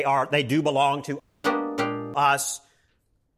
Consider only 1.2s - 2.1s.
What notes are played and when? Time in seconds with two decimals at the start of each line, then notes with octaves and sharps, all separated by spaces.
1.44 G#3 A#3 B3 D4 F#4 G4
1.78 A#2 G#3 D4 G4 F5 G5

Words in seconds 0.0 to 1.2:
are, they do belong to